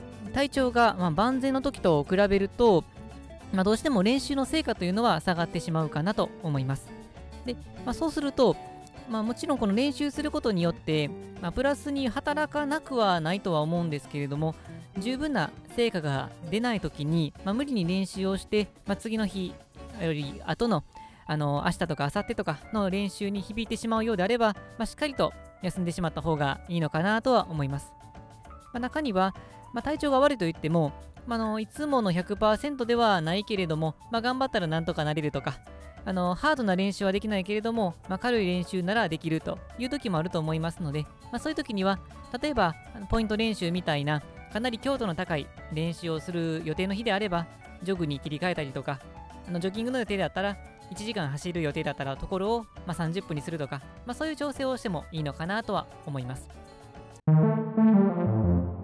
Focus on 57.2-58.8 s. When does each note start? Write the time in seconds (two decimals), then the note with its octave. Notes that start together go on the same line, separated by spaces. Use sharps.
57.27 D#3
57.43 A3
57.77 A3
57.94 G3
58.10 F3
58.26 A2
58.43 F2